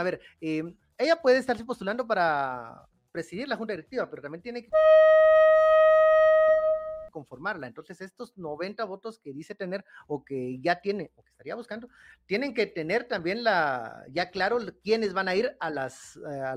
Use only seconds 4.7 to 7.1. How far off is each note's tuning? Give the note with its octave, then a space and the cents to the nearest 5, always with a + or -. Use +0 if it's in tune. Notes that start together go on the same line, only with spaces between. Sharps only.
D#5 +20